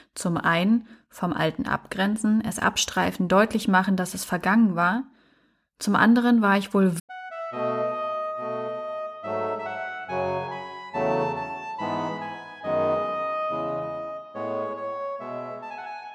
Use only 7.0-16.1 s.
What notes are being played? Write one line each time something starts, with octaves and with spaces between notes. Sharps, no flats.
F#5
E5
B2 A3 D#5
B2 A3
G#2 F#3 A3 E5
E5
F#5
F#2 C#3 F#3 G#5
B5
E2 C#3 F#3 A3 A5
A5
G#2 E3 G#3 B3 B5
G#5
F#2 D#3 G#3 B3 D#5
E2 C#3 E3 G#3
A2 G#3 B3 C#5
C#5
B2 G#3 B3 E5
A5
G#5
F#5
G#5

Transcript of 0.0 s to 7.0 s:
zum einen vom Alten abgrenzen, es abstreifen, deutlich machen, dass es vergangen war, zum anderen war ich wohl